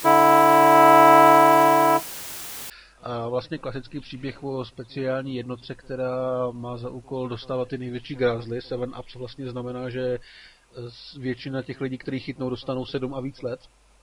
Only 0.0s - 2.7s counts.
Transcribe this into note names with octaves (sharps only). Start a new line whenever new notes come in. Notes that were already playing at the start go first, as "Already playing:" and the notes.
D3 E4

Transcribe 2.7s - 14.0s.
A vlastně klasický příběh o speciální jednotce, která má za úkol dostávat ty největší grázly. Seven Ups vlastně znamená, že většina těch lidí, kteří chytnou, dostanou sedm a víc let.